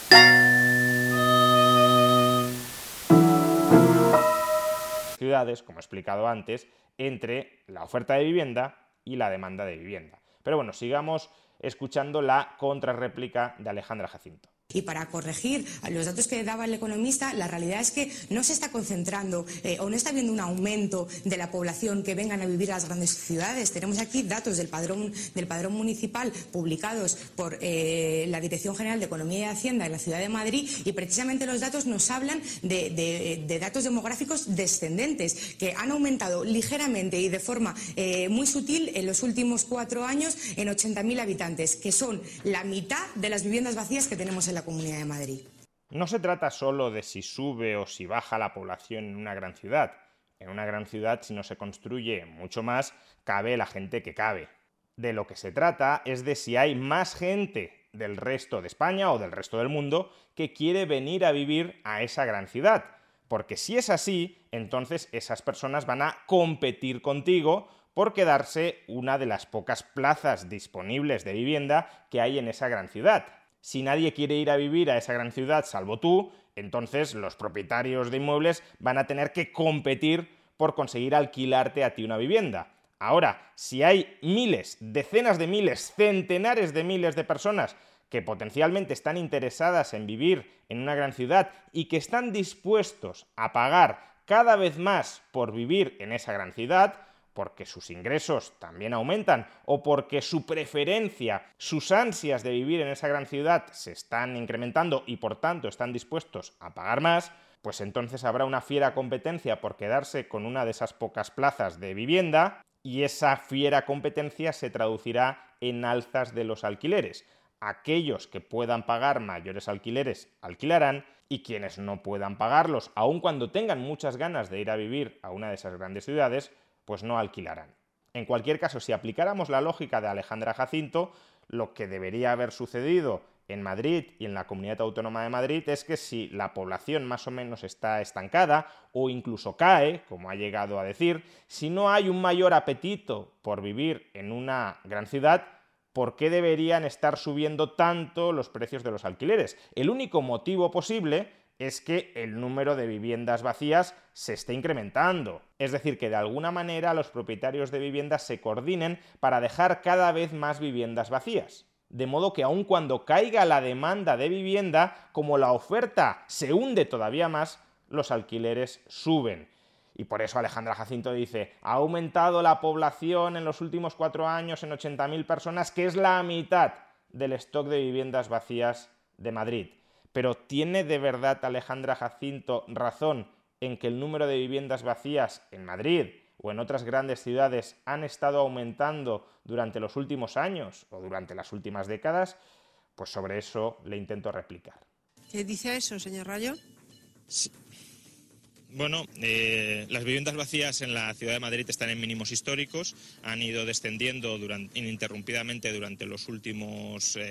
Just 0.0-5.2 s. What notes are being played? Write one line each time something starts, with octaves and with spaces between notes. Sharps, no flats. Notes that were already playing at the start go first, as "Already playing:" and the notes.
B2 F#4 F5 A#5 A6
D#5
D3 E3 F#3 E4
C3 F3 A#3 E4 A#4
D#5 B5 E6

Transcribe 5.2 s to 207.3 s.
ciudades, como he explicado antes, entre la oferta de vivienda y la demanda de vivienda. Pero bueno, sigamos escuchando la contrarréplica de Alejandra Jacinto. Y para corregir los datos que daba el economista, la realidad es que no se está concentrando eh, o no está habiendo un aumento de la población que vengan a vivir a las grandes ciudades. Tenemos aquí datos del padrón, del padrón municipal publicados por eh, la Dirección General de Economía y Hacienda en la Ciudad de Madrid y precisamente los datos nos hablan de, datos demográficos descendentes que han aumentado ligeramente y de forma eh, muy sutil en los últimos cuatro años en 80.000 habitantes, que son la mitad de las viviendas vacías que tenemos en la Comunidad de Madrid. No se trata solo de si sube o si baja la población en una gran ciudad. En una gran ciudad, si no se construye mucho más, cabe la gente que cabe. De lo que se trata es de si hay más gente del resto de España o del resto del mundo que quiere venir a vivir a esa gran ciudad. porque si es así, entonces esas personas van a competir contigo por quedarse una de las pocas plazas disponibles de vivienda que hay en esa gran ciudad. Si nadie quiere ir a vivir a esa gran ciudad salvo tú, entonces los propietarios de inmuebles van a tener que competir por conseguir alquilarte a ti una vivienda. Ahora, si hay miles, decenas de miles, centenares de miles de personas que potencialmente están interesadas en vivir en una gran ciudad y que están dispuestos a pagar cada vez más por vivir en esa gran ciudad, porque sus ingresos también aumentan o porque su preferencia, sus ansias de vivir en esa gran ciudad se están incrementando y por tanto están dispuestos a pagar más, pues entonces habrá una fiera competencia por quedarse con una de esas pocas plazas de vivienda y esa fiera competencia se traducirá en alzas de los alquileres. Aquellos que puedan pagar mayores alquileres alquilarán y quienes no puedan pagarlos, aun cuando tengan muchas ganas de ir a vivir a una de esas grandes ciudades, pues no alquilarán. En cualquier caso, si aplicáramos la lógica de Alejandra Jacinto, lo que debería haber sucedido en Madrid y en la Comunidad Autónoma de Madrid es que si la población más o menos está estancada o incluso cae, como ha llegado a decir, si no hay un mayor apetito por vivir en una gran ciudad, ¿por qué deberían estar subiendo tanto los precios de los alquileres? El único motivo posible es que el número de viviendas vacías se esté incrementando. Es decir, que de alguna manera los propietarios de viviendas se coordinen para dejar cada vez más viviendas vacías. De modo que aun cuando caiga la demanda de vivienda, como la oferta se hunde todavía más, los alquileres suben. Y por eso Alejandra Jacinto dice, ha aumentado la población en los últimos cuatro años en 80.000 personas, que es la mitad del stock de viviendas vacías de Madrid. Pero ¿tiene de verdad Alejandra Jacinto razón en que el número de viviendas vacías en Madrid o en otras grandes ciudades han estado aumentando durante los últimos años o durante las últimas décadas? Pues sobre eso le intento replicar. ¿Qué dice eso, señor Rayo? Bueno, eh, las viviendas vacías en la ciudad de Madrid están en mínimos históricos, han ido descendiendo ininterrumpidamente durante los últimos